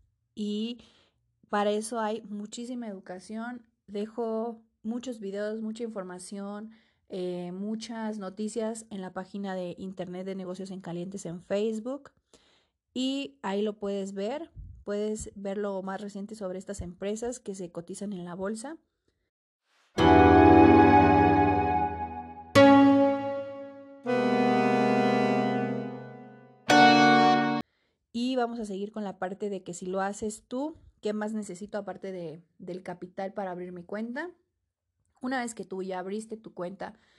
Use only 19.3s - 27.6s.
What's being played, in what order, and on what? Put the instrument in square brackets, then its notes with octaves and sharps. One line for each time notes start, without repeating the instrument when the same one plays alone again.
[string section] E2 F#5 [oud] G2 E3 F#3 [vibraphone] D4 G4 [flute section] G#5
[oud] C#4
[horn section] C3 G#3 A#3 B3
[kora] D3 [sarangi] A#3 [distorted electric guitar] F#4 [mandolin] F#5